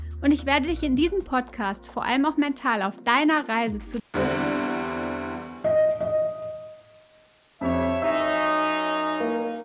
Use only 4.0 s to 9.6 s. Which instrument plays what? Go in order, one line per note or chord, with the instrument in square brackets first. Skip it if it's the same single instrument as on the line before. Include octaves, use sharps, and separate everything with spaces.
[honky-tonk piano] E2 D3 G3 C4
[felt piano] D#5
D#5
[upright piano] F2 [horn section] G4 C#5 E5
[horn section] F#2 C#4 D#4 [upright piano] E5
[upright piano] A#3